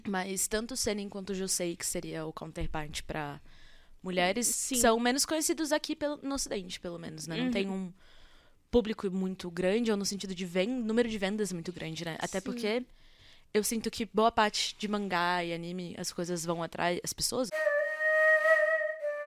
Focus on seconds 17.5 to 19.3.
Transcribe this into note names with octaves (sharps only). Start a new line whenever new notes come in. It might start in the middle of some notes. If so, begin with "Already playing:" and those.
D#5
D5
D#5
D5